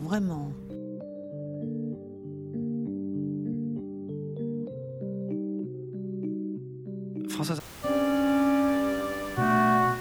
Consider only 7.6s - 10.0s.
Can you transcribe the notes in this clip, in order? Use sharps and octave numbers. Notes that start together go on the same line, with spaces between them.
G2 C4 C#4 D5
B2 A3 D4 F#4